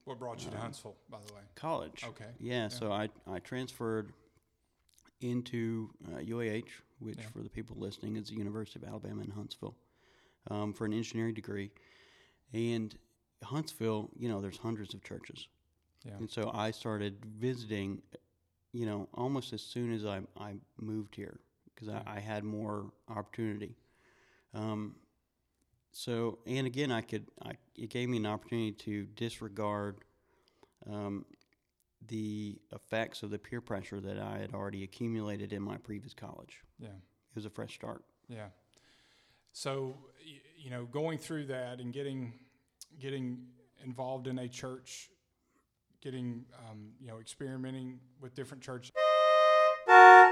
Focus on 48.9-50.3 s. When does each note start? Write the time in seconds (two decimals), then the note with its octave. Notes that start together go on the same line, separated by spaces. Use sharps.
48.96 C5 D#5
49.88 F#4 A#4 A5